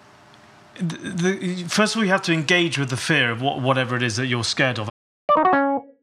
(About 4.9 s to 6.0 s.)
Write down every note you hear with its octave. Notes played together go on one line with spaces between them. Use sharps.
D5
D#4
F#4
C#4